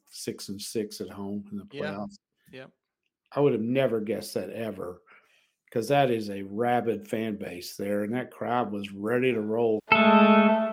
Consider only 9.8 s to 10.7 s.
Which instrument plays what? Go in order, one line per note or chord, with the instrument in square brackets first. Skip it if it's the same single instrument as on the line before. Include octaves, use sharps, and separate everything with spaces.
[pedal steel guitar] G#3 A4 [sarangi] A3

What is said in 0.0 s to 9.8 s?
Six and six at home in the Yeah. playoffs. Yep. I would have never guessed that ever, because that is a rabid fan base there, and that crowd was ready to roll